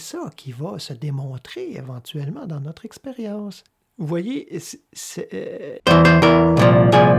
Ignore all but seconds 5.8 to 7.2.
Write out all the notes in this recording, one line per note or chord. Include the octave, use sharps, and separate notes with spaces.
E2 E3 C5
C5
E2 E3 A#4
C2 A#2 F3
C2 A#2 F3 G#4